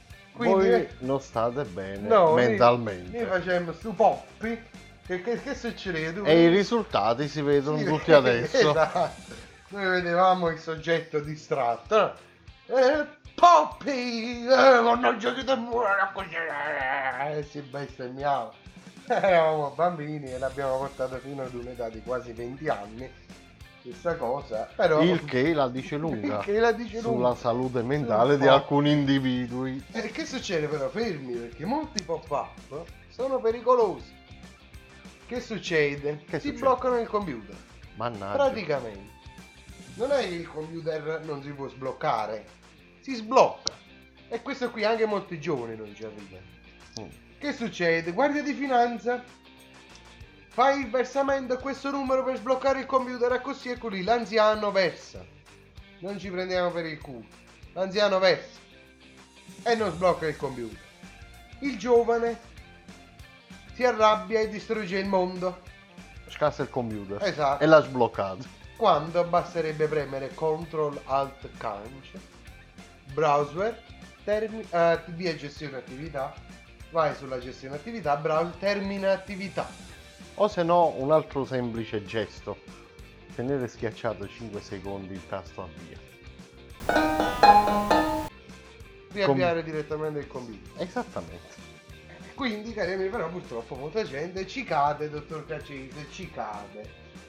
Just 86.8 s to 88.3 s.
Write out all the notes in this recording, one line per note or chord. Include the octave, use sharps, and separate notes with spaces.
F#5
D#4 G5
B3
G#3 G#5
G#3
D#4 A5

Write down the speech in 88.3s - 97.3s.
Riavviare direttamente il computer. Esattamente. Quindi, cari amici, però purtroppo molta gente ci cade, dottor Caccese, ci cade.